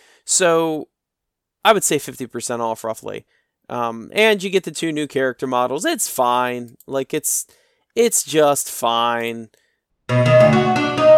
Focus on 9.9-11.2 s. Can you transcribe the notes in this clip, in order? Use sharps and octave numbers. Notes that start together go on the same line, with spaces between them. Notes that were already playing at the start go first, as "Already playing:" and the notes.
B2
D#3
D2
F#4
D4
D#4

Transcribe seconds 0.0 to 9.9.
So I would say 50% off roughly. Um, and you get the two new character models. It's fine. Like it's it's just fine.